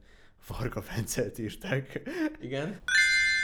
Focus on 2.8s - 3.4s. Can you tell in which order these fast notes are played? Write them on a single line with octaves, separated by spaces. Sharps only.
F#6 G6 A6 C7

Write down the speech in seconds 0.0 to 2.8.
Ö, Varga Fencelt írták. Igen?